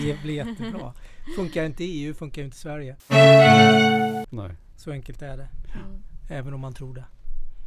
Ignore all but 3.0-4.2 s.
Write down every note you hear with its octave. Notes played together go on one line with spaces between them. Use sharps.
C#3 A3 E5
A2 A3 F#5